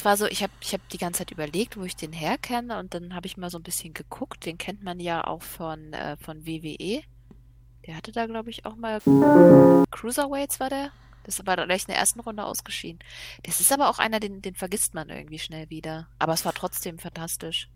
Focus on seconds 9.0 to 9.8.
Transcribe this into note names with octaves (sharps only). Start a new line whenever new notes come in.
C#3
D4
F3
C#3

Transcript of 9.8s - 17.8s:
Cruiserweights war der. Das war gleich in der ersten Runde ausgeschieden. Das ist aber auch einer, den, den vergisst man irgendwie schnell wieder. Aber es war trotzdem fantastisch.